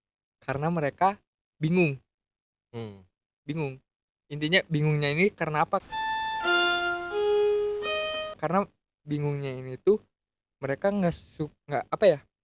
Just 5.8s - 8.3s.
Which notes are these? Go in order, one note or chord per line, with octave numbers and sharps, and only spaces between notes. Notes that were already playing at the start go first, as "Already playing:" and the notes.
A5
F4 F5
G#4
D#5